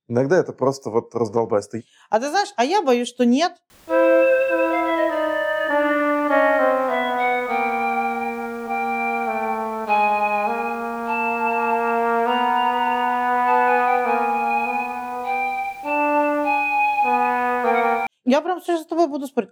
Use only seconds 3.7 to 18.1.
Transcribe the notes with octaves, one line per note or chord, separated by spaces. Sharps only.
E4 C5
E4
F5
E5
D#5
D#4 D5
D4
C#4 D#5
C4
B3 E5
F#5
A#3 G5
A#3 G5
A3
G#3 G#5
A#3
A5
B3 A#5
A5
G#5
G5
A#3 G#5
B3
G5
D4 A5
G#5
B3
A#3 G5
F#5
G5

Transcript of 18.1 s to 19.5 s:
Я прям сейчас с тобой буду спорить.